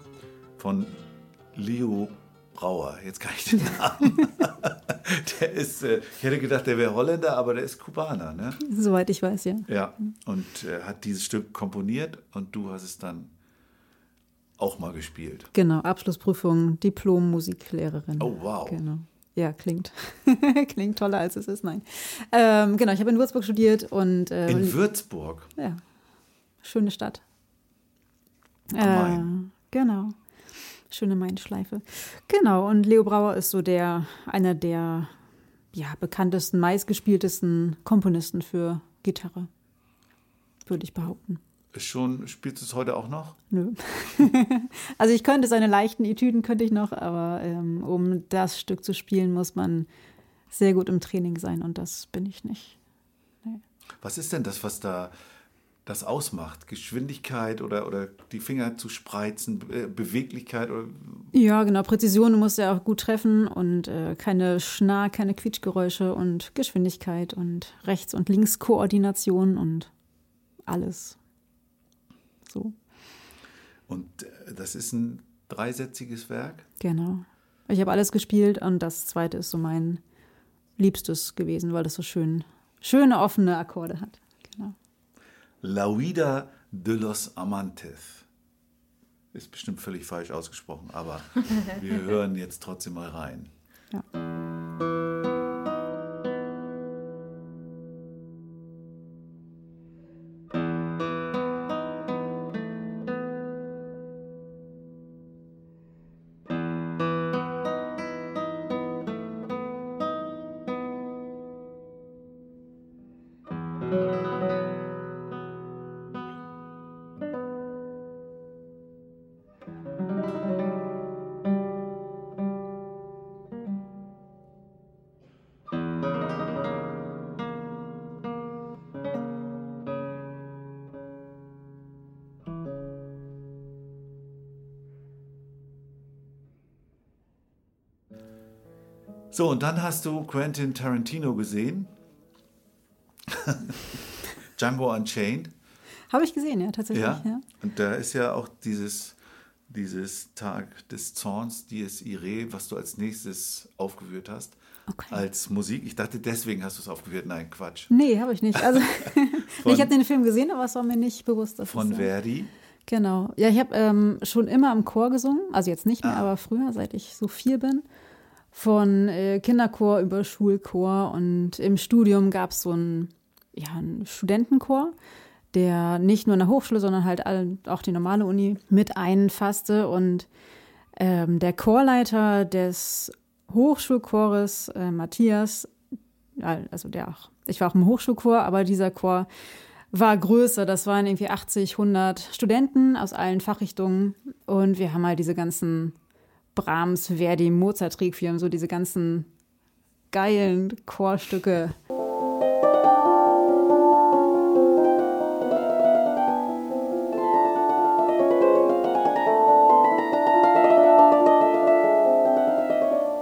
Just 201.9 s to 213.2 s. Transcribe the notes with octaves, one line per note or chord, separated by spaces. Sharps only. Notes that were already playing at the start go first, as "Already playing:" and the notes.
Already playing: C4 D4 F4
A3
C4
C4 D#5
D#4 D5
F#5
D4 G5
F4
A#3
C#4
D4
F4
C#4
F4
C4
D#4
G5
A#3 F#5
D#4
B3 F#5
E5
F5
D#4
E5
B3 F5 F#5
F5
D4 F#5
G5
B3 G#5
E4
C4
F4
A3 A5
C6
B5
D4 A#5
A5
D4 F#5
F#5
F4
F5
A#3 E5
D#5
C#4 C#5
B4
G#3 C5
C#5
C4
F5
A#3 F#5
G#5
D4 G#5
A#5
A3
D4
B3 C6
B5
E4
A#5
D4 A#5
A#5
F4
F5
A#3 E5
D#5
E5
D4
F#5
D4 F5
D5
F4
D#5
A3 E5
F5
D4 E5
G#3
C4
C4 G5
F#5
D#4 F5
E5
A#3 D#5
C#5
D4 D5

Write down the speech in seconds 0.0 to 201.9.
von Leo Brauer. Jetzt kann ich den Namen. der ist, äh, ich hätte gedacht, der wäre Holländer, aber der ist Kubaner, ne? Soweit ich weiß, ja. Ja. Und äh, hat dieses Stück komponiert und du hast es dann auch mal gespielt. Genau, Abschlussprüfung, Diplom-Musiklehrerin. Oh, wow. Genau. Ja, klingt. klingt toller, als es ist, nein. Ähm, genau, ich habe in Würzburg studiert und äh, In Würzburg. ja, schöne Stadt. Äh, genau. Schöne Main-Schleife. Genau, und Leo Brauer ist so der, einer der ja, bekanntesten, meistgespieltesten Komponisten für Gitarre, würde ich behaupten. Schon, spielst du es heute auch noch? Nö. also ich könnte seine leichten Etüden könnte ich noch, aber ähm, um das Stück zu spielen, muss man sehr gut im Training sein und das bin ich nicht. Was ist denn das, was da das ausmacht? Geschwindigkeit oder, oder die Finger zu spreizen, Be Beweglichkeit oder Ja, genau. Präzision du musst ja auch gut treffen und äh, keine Schnarr, keine Quietschgeräusche und Geschwindigkeit und Rechts- und Linkskoordination und alles. So, Und äh, das ist ein dreisätziges Werk. genau. Ich habe alles gespielt und das zweite ist so mein liebstes gewesen, weil das so schön, schöne offene Akkorde hat. La Huida de los Amantes. Ist bestimmt völlig falsch ausgesprochen, aber wir hören jetzt trotzdem mal rein. Ja. So, und dann hast du Quentin Tarantino gesehen. Django Unchained. Habe ich gesehen, ja, tatsächlich. Ja. Ja. Und da ist ja auch dieses, dieses Tag des Zorns, Dies Irae, was du als nächstes aufgeführt hast. Okay. Als Musik. Ich dachte, deswegen hast du es aufgeführt. Nein, Quatsch. Nee, habe ich nicht. Also, nee, ich habe den Film gesehen, aber es war mir nicht bewusst. Dass Von es, äh, Verdi. Genau. Ja, ich habe ähm, schon immer im Chor gesungen. Also jetzt nicht mehr, Ah. aber früher, seit ich so vier bin. Von äh, Kinderchor über Schulchor. Und im Studium gab es so einen, ja, einen Studentenchor, der nicht nur in der Hochschule, sondern halt all, auch die normale Uni mit einfasste. Und ähm, der Chorleiter des Hochschulchores, äh, Matthias, also der auch, ich war auch im Hochschulchor, aber dieser Chor war größer. Das waren irgendwie 80, 100 Studenten aus allen Fachrichtungen. Und wir haben halt diese ganzen Brahms, Verdi, Mozart-Requiem, so diese ganzen geilen Chorstücke.